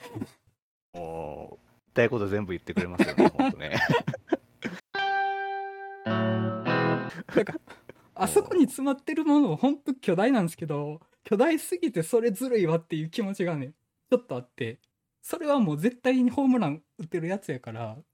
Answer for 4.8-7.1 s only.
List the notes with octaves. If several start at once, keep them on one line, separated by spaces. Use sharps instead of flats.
G4 G5
A2 F#3
B2 E3 G#3 C4